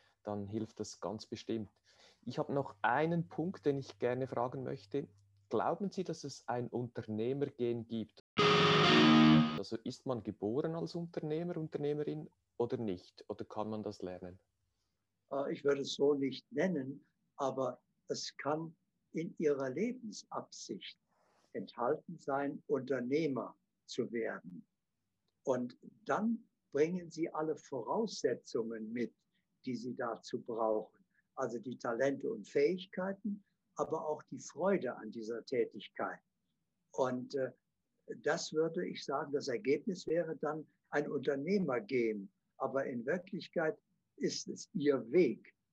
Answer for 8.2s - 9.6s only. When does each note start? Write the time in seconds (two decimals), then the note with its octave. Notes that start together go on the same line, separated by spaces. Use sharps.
8.39 F2 D#3 F#3 G#4
8.83 F4
8.88 D#3 A#3 D#4 F#4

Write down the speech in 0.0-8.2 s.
dann hilft das ganz bestimmt. Ich habe noch einen Punkt, den ich gerne fragen möchte. Glauben Sie, dass es ein Unternehmergehen gibt?